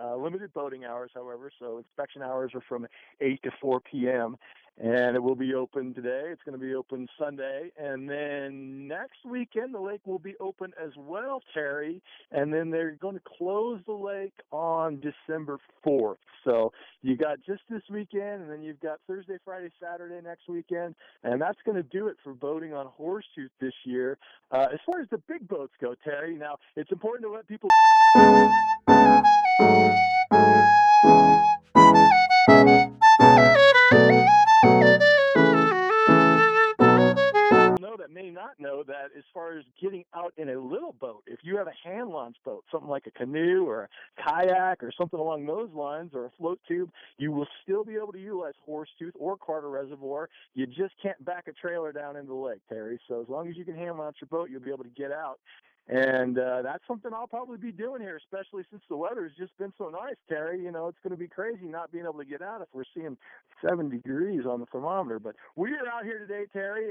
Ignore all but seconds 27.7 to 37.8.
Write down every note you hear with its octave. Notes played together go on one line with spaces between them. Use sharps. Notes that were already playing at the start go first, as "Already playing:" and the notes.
Already playing: A5
D2 C#3 G#3 B3
D2 C#3 G#3 B3 A5
G#5
G#5
G#5
F#5
G#2 F#3 A3
G#2 F#3 A3 G#5
E2 C#3 E3 G#3
E2 C#3 E3 G#3 B5
A5
F#5
F#5
C#2 B2 G#3 C#4 G#4 E5
F#5
A5
C#2 B2 G#3 C#4 G#4 A5
E5
C#5
B4
B2 F#3 A3 D5
F#5
G#5
A5
B2 F#3 A3 F#5
D5
D5
C#5
C#3 E3 A3 B4
A4
F#4
A4
C#3 E3 A3
B1 B2 F#3 B3 F#4 A4
C#5
C#5
G#4
B1 B2 F#3 B3 F#4 A4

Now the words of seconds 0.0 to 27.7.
Uh, limited boating hours, however, so inspection hours are from 8 to 4 p.m and it will be open today. It's going to be open Sunday, and then next weekend the lake will be open as well, Terry. And then they're going to close the lake on December fourth. So you got just this weekend, and then you've got Thursday, Friday, Saturday next weekend, and that's going to do it for boating on Horsetooth this year. Uh, as far as the big boats go, Terry, now it's important to let people